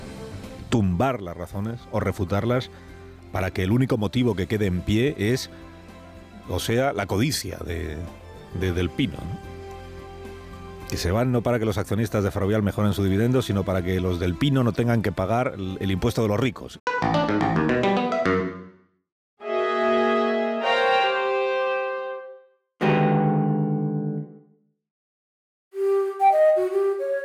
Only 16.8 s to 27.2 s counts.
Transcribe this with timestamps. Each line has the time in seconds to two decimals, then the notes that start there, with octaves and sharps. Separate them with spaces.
16.87 B4
17.02 A1
17.14 D4
17.29 G#2
17.41 A1
17.56 D#2
17.69 B2
17.83 G3
17.97 B3
18.12 E5
18.26 F#2
19.42 A#3 F#4 G#4 D#5 E5 G#5
20.61 A#4 C5 C#5 F5 G5 A#5
21.00 G4 C5
22.81 D3 D#3 G#3 F#4 G4 B4
25.73 G4
26.20 G5
26.32 D#5
26.56 F#4
26.71 G4
26.99 C#5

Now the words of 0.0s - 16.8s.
Tumbar las razones o refutarlas para que el único motivo que quede en pie es, o sea, la codicia de, del pino. Que se van no para que los accionistas de Ferrovial mejoren su dividendo, sino para que los del pino no tengan que pagar el, impuesto de los ricos.